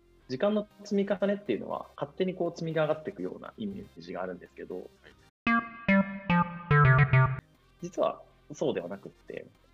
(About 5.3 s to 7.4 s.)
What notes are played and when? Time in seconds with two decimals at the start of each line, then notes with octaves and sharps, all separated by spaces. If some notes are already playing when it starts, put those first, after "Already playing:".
5.47 A#3
5.88 G3
6.30 F3
6.71 D3
6.85 C3
6.98 D3
7.13 C3